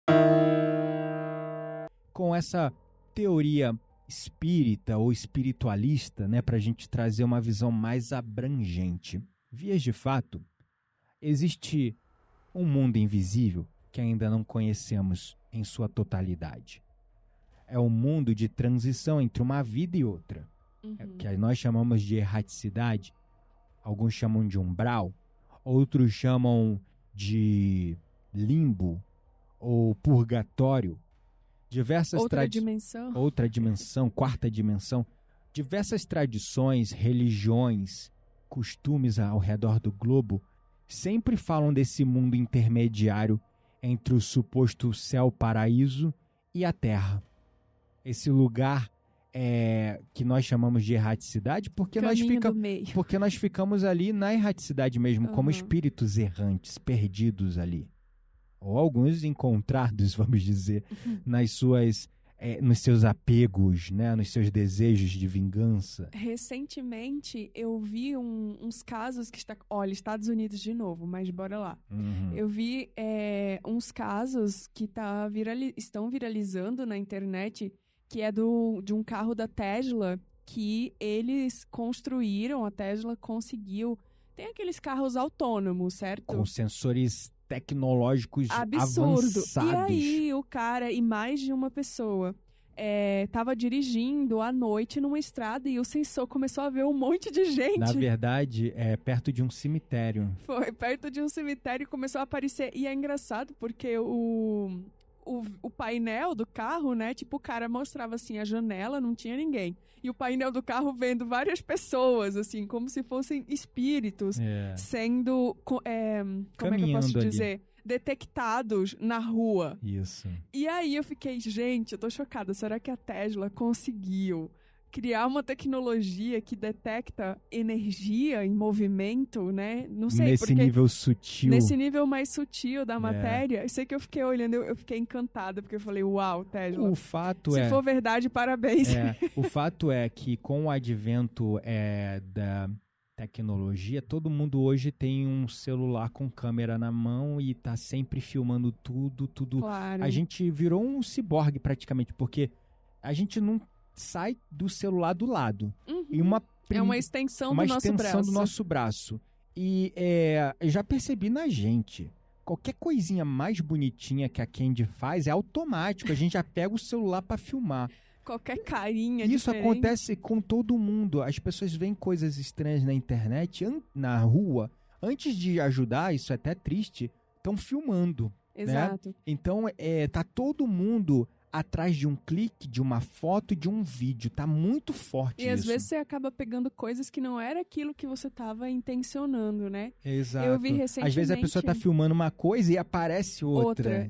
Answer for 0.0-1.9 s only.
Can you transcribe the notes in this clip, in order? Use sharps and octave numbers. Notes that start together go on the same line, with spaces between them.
D#3 E4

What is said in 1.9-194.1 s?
com essa teoria espírita ou espiritualista, né, para a gente trazer uma visão mais abrangente. Vias de fato, existe um mundo invisível que ainda não conhecemos em sua totalidade. É um mundo de transição entre uma vida e outra, é o Uhum. que nós chamamos de erraticidade. Alguns chamam de umbral, outros chamam de limbo ou purgatório. Diversas Outra dimensão. outra dimensão, quarta dimensão, diversas tradições, religiões, costumes ao redor do globo sempre falam desse mundo intermediário entre o suposto céu-paraíso e a terra. Esse lugar é, que nós chamamos de erraticidade porque nós, fica, porque nós ficamos ali na erraticidade mesmo, como Uhum. espíritos errantes, perdidos ali. Ou alguns encontrados, vamos dizer, Uhum. nas suas, eh, nos seus apegos, né, nos seus desejos de vingança. Recentemente eu vi um- uns casos que está. Olha, Estados Unidos de novo, mas bora lá. Uhum. Eu vi é, uns casos que tá virali- estão viralizando na internet, que é do, de um carro da Tesla que eles construíram, a Tesla conseguiu. Tem aqueles carros autônomos, certo? Com sensores tecnológicos Absurdo. avançados. E aí, o cara e mais de uma pessoa é, tava dirigindo à noite numa estrada e o sensor começou a ver um monte de gente. Na verdade, é perto de um cemitério. Foi perto de um cemitério e começou a aparecer. E é engraçado porque o, o, o painel do carro, né? Tipo, o cara mostrava assim a janela, não tinha ninguém. E o painel do carro vendo várias pessoas, assim, como se fossem espíritos É. sendo. é, como é que eu Caminhando posso ali. dizer? Detectados na rua. Isso. E aí eu fiquei, gente, eu tô chocada. Será que a Tesla conseguiu criar uma tecnologia que detecta energia em movimento, né? Não sei, Nesse nível sutil. nesse nível mais sutil É. da matéria, eu sei que eu fiquei olhando, eu, eu fiquei encantada, porque eu falei, uau, Tesla. O fato Se é. for verdade, parabéns. É, o fato é que com o advento é, da, tecnologia, todo mundo hoje tem um celular com câmera na mão e tá sempre filmando tudo, tudo. Claro. A gente virou um ciborgue praticamente, porque a gente não sai do celular do lado. Uhum. E uma É uma extensão uma do nosso extensão braço. do nosso braço. E é, eu já percebi na gente. Qualquer coisinha mais bonitinha que a Candy faz é automático. A gente já pega o celular pra filmar. Qualquer carinha Isso diferente. acontece com todo mundo. As pessoas veem coisas estranhas na internet, na rua. Antes de ajudar, isso é até triste, estão filmando. Exato. Então, é, tá todo mundo atrás de um clique, de uma foto e de um vídeo. Tá muito forte E às isso. vezes você acaba pegando coisas que não era aquilo que você tava intencionando, né? Exato. Eu vi Às vezes a recentemente- pessoa tá filmando uma coisa e aparece outra.